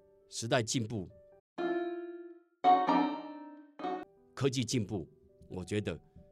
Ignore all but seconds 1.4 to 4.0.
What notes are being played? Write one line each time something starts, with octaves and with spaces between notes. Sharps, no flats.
E4 F4
D#4 F#4 F#5
C4 D4 D#4 A#5
D#4 F#4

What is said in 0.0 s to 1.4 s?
时代进步、